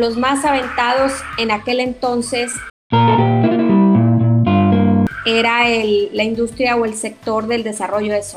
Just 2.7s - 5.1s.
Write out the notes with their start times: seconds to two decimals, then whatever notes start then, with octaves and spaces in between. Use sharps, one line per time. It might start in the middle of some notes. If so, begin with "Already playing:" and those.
2.92 A#2 A#4
3.08 A4
3.18 A#2 G4
3.43 A#3 E4
3.51 F4
3.59 E4
3.69 G3
3.95 A#2
4.21 A#2
4.46 G2 F4
4.72 A#3